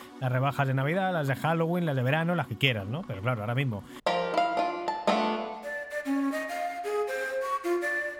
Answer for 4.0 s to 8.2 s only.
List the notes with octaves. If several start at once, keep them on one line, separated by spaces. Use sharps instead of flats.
F3 F4 G4 A#4
E4 F5
D4 F4
A5
A3 B3 D4 F4 A4
D5
D5
C#4
D#5
F5
G#4
C5
C#6
F4
D5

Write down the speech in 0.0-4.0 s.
las rebajas de Navidad, las de Halloween, las de verano, las que quieras, ¿no? Pero claro, ahora mismo,